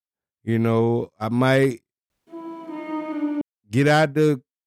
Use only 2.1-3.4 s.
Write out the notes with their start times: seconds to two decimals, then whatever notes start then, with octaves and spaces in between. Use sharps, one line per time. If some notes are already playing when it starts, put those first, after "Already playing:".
2.30 E4
2.71 D#4
3.11 D4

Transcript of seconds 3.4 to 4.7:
get out the